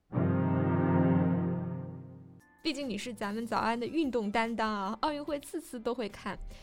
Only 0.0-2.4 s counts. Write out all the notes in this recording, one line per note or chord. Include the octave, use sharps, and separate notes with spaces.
G2 C3 D#3 F3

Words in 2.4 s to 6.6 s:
毕竟你是咱们早安的运动担当啊，奥运会次次都会看。